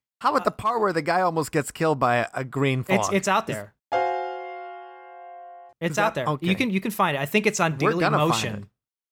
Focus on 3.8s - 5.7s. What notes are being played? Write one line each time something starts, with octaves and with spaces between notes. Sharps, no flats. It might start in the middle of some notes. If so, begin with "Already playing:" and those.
F#4 C5 F5 G#5